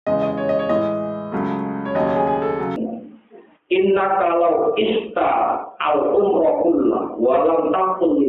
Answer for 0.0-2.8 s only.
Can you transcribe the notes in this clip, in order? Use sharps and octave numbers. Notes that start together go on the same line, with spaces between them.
E2 C#3 G#3 D#5
D#5
C#5
D#5
C#5
A2 E3 G#3 D#5
C#2 C#3 F#3 A3
C#5
D#2 C#3 F#3 A3 D#5
C#5
G#4
G#4
A4
C#3 F#3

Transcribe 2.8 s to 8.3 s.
tenang. Inna kalau ista al umrohullah walam takul